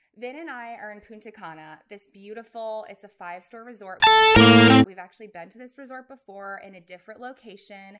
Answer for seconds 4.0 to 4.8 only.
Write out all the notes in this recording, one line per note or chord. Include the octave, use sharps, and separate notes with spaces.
A4 A5
A2 A#3 A#4
C4